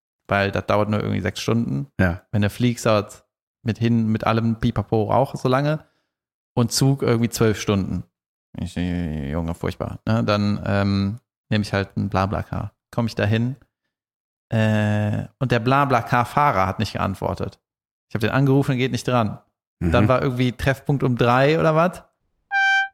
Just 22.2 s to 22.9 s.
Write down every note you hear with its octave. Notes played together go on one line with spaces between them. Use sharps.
G5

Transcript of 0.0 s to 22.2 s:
Weil das dauert nur irgendwie sechs Stunden. Ja. Wenn du fliegst, dauert mit hin, mit allem Pipapo auch so lange. Und Zug irgendwie zwölf Stunden. Ich, Junge, furchtbar. Ne? Dann ähm, nehme ich halt ein Blabla-Car. Komme ich dahin. Äh, und der Blabla-Car-Fahrer hat nicht geantwortet. Ich habe den angerufen, geht nicht dran. Dann Mhm. war irgendwie Treffpunkt um drei oder was.